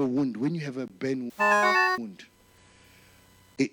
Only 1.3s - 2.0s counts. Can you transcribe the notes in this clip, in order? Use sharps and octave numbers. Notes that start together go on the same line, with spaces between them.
G#3 A5
G#5
F#4 F#5
A5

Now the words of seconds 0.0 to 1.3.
a wound, when you have a burn